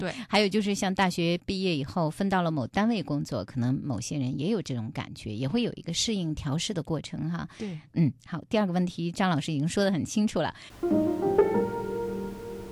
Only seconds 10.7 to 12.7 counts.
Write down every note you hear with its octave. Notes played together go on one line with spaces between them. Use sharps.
F4
A2 G3 D#4
F4
A2 F3 G4
A4
A#2 G3 A#4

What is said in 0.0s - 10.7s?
对， 还有就是像大学毕业以后分到了某单位工作，可能某些人也有这种感觉，也会有一个适应调试的过程哈。对，嗯，好，第二个问题，张老师已经说的很清楚了。